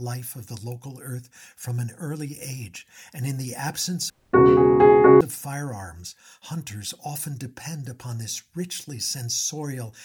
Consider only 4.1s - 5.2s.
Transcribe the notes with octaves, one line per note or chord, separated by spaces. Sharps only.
E1 E2 C#3 F#4
G#4
G#4
C#3 F#4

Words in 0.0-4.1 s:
life of the local earth from an early age, and in the absence